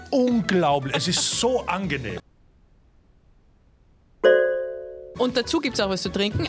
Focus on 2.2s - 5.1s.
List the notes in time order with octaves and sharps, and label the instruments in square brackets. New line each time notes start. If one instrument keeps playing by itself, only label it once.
[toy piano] F#4 A4 C5 D5 E5